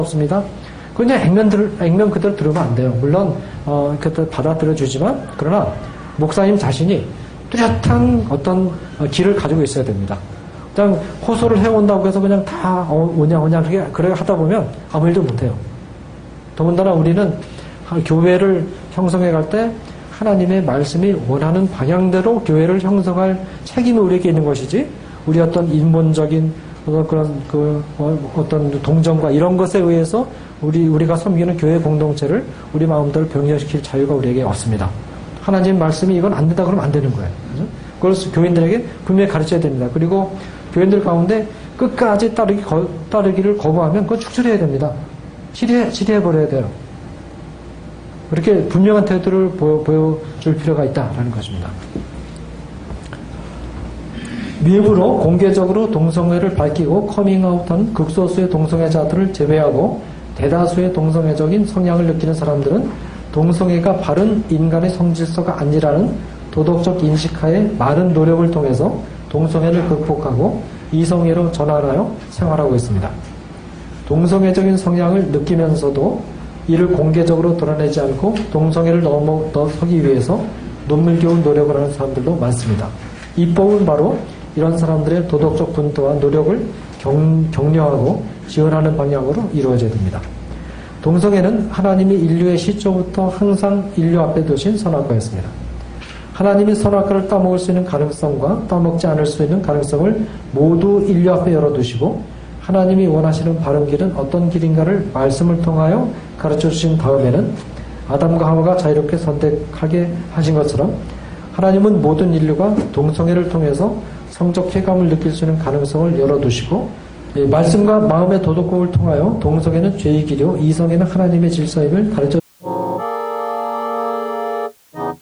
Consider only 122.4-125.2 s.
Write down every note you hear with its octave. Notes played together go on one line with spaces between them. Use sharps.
A2 C#3 F3 F#3
A#3 G#4 A4 D5
E2 C#3 E3 B3 D#4 D#5